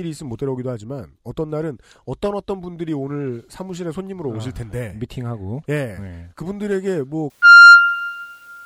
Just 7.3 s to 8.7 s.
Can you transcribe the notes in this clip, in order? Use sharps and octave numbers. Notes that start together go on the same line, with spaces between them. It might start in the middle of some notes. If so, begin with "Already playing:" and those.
F6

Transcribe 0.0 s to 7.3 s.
일이 있으면 못 데려오기도 하지만 어떤 날은 어떤 어떤 분들이 오늘 사무실에 손님으로 오실 텐데 미팅하고. 예 네. 그분들에게 뭐